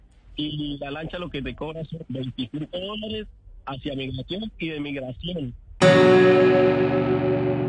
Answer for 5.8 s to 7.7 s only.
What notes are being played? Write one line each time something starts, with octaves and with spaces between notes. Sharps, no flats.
B2 D3 F#3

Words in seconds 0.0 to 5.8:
y la lancha lo que te cobra son 25 dólares hacia migración y de migración